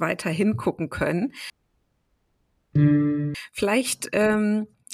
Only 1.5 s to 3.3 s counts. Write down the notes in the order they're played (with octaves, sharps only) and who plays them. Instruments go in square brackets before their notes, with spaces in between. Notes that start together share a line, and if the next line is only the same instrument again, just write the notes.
[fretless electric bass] D3